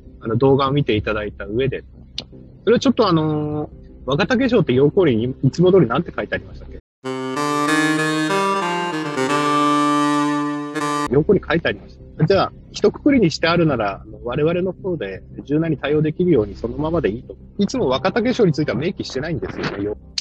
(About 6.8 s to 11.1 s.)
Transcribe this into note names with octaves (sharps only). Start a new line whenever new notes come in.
C3
D3
D#3
D#3
G3
G3
F3
D#3
D3
C3
D3
D#3
D3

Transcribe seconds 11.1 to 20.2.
要項に書いてありました。じゃあ、一括りにしてあるなら、あの我々の方で柔軟に対応できるようにそのままでいいと。いつも若竹賞については明記してないんですよね。